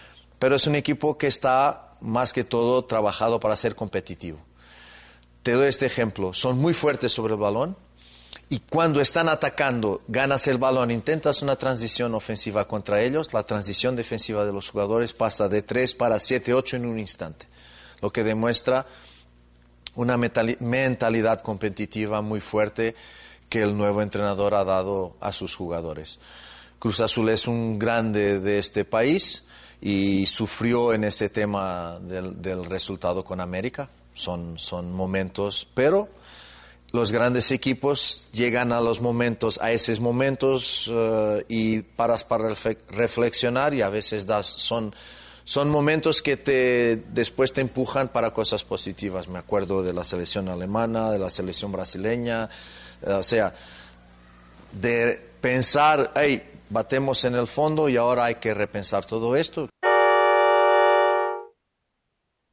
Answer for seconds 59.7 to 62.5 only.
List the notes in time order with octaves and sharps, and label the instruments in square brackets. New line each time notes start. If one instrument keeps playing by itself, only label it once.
[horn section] F#4 G#4 A#4 D5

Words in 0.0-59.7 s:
pero es un equipo que está más que todo trabajado para ser competitivo. Te doy este ejemplo, son muy fuertes sobre el balón, y cuando están atacando, ganas el balón, intentas una transición ofensiva contra ellos, la transición defensiva de los jugadores pasa de 3 para 7, 8 en un instante, lo que demuestra una mentalidad competitiva muy fuerte que el nuevo entrenador ha dado a sus jugadores. Cruz Azul es un grande de este país y sufrió en ese tema del, del resultado con América. Son, son momentos, pero los grandes equipos llegan a los momentos, a esos momentos eh, y paras para reflexionar y a veces das, son, son momentos que te, después te empujan para cosas positivas. Me acuerdo de la selección alemana, de la selección brasileña, eh, o sea, de pensar, hey, batemos en el fondo y ahora hay que repensar todo esto.